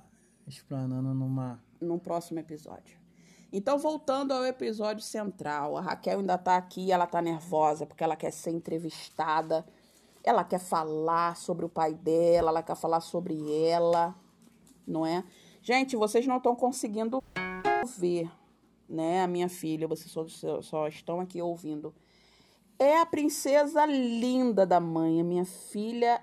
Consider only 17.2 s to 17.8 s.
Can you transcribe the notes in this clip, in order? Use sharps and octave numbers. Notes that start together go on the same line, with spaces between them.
F#3
F4 G#4